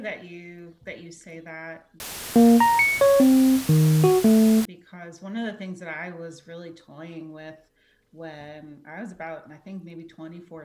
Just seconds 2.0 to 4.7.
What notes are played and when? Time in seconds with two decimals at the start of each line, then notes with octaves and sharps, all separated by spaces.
2.36 A#3
2.60 A#5
2.79 C#7
3.01 C#5
3.20 C4
3.69 D#3
4.04 F#4
4.24 A3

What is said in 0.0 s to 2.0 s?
that you that you say that